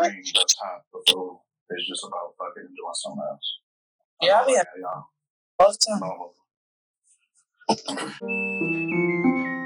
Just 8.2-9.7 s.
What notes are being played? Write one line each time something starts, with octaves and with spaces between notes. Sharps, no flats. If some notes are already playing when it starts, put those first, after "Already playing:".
Already playing: G3 A#3
E7
E3
E7
F3 C#7
C7
C4 C#7
C#7
A#6